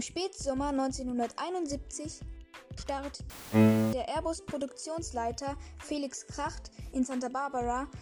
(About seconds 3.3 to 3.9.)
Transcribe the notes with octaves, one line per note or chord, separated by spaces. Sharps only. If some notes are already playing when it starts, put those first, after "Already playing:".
A2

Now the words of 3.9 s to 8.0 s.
der Airbus-Produktionsleiter Felix Kracht in Santa Barbara